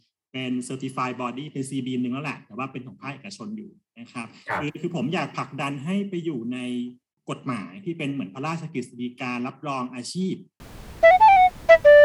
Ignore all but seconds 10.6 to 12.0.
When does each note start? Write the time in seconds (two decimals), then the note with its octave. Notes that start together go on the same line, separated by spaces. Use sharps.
11.03 E5
11.11 F#5
11.20 A5
11.28 G5
11.36 F#5
11.69 E5
11.85 D5